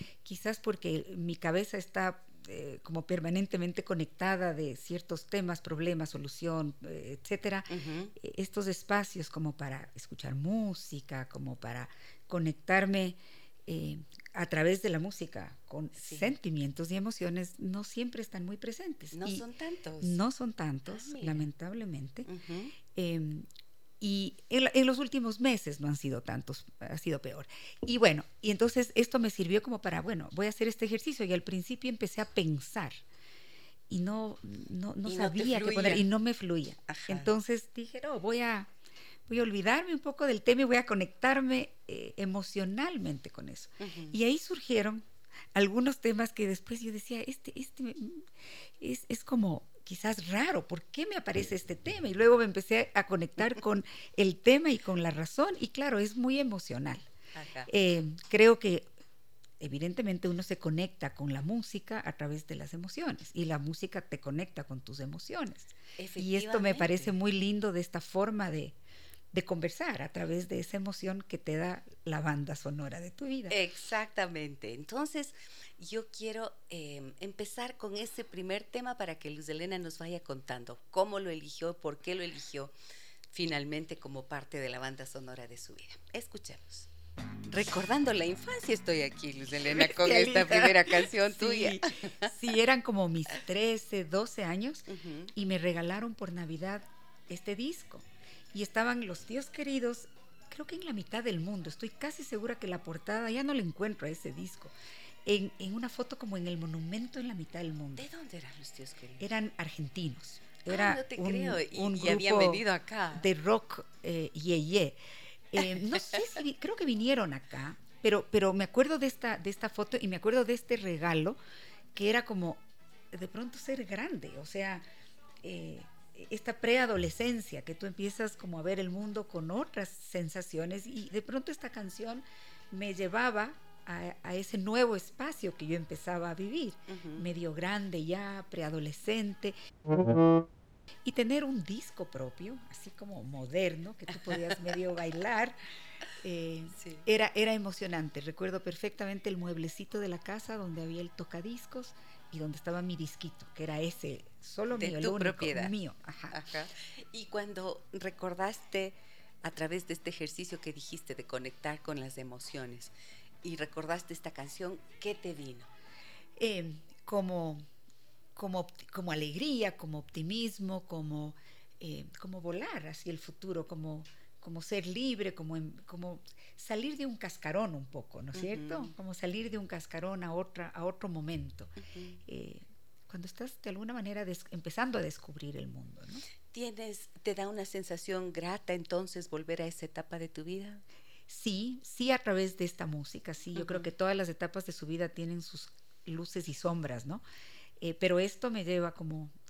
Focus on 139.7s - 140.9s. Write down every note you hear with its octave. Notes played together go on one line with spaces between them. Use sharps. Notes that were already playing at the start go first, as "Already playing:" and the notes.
D#3
F#3
A#2
E3